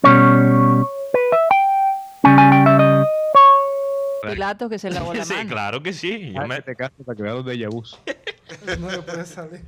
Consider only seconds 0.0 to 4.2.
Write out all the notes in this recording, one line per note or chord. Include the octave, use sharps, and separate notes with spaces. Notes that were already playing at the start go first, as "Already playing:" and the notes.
B2 G3 C#4 C#5
B4
E5
G5
C#3 G3 C#4 G#5
G#5
G5
E5
D#5
C#5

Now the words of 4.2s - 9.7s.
Pilatos que se lavó la sí, mano. claro que sí. Yo Ah, me- te casas para que veas los. No le puede salir.